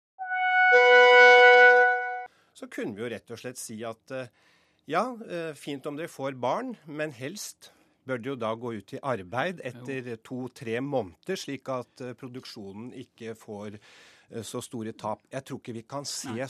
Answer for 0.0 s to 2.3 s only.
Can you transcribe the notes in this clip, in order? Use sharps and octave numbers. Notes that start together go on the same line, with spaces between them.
F#5
B4